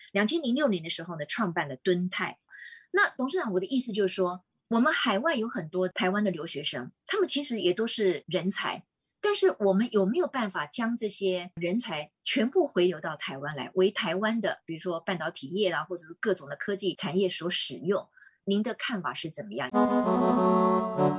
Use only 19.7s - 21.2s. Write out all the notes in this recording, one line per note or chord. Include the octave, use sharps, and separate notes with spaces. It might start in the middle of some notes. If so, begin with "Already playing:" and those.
G#3 B3
G#3 B3
F#3 A3
B3
F#3 A3
B3
F#3 A3
D3 F#3